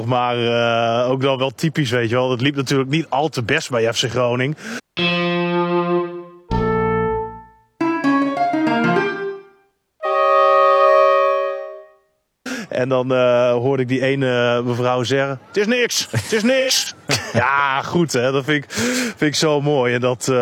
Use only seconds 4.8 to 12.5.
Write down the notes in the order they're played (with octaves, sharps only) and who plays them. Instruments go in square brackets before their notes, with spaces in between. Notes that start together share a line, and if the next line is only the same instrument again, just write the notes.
[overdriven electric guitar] F3
[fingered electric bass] A#1 [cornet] A4
[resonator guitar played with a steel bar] E4
C#4
C#5
F5
D#4
A#3
F3
G4
[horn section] G4 C#5 D#5